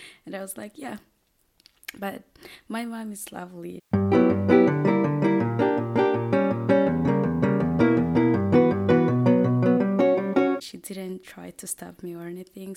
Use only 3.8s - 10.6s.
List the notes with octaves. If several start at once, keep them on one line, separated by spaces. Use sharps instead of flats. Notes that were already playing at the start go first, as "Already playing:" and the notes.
G2
F#3 B3 E4 G4
G2
F#3 B3 E4 G4
D3
G3 A#3 E4
D3
G3 A#3 E4
A#2
A#3 D4 G4
A#2
A#3 D4 G4
A#2
G3 C#4
A#2
G3 C#4
E2
C#3 G3 A#3
E2
C#3 G3 A#3
E2
B2 A#3 E4
E2
B2 A#3 E4
G2
E3 B3 F#4 B4
G2
E3 B3 F#4 B4
B2
F#3 B3
B2
F#3 B3
G3
C#4 F#4 C#5
G3
C#4 F#4 C#5